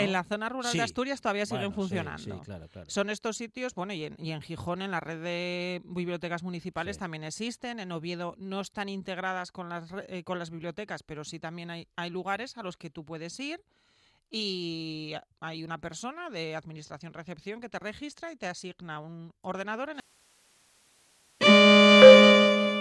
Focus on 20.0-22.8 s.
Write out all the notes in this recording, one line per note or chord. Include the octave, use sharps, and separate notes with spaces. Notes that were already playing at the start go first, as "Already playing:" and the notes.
G#3 D5
C5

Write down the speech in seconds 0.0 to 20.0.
En la zona rural Sí. de Asturias todavía siguen Bueno, funcionando. Sí, claro, claro. Son estos sitios, bueno, y en, y en Gijón, en la red de bibliotecas municipales también existen. En Oviedo no están integradas con las, eh, con las bibliotecas, pero sí también hay, hay lugares a los que tú puedes ir y hay una persona de administración-recepción que te registra y te asigna un ordenador en